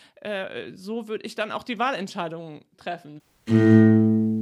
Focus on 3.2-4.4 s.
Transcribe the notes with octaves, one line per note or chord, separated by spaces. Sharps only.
A2